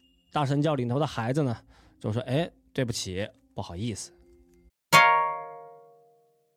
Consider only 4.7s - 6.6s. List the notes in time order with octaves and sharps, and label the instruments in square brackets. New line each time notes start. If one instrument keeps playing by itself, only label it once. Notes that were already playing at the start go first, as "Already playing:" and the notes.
[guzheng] A#4 C#5 D#5 F5